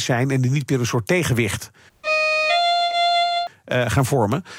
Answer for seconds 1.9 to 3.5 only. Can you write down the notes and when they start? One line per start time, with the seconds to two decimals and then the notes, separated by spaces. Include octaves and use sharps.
2.05 D#5
2.50 F5
2.92 F5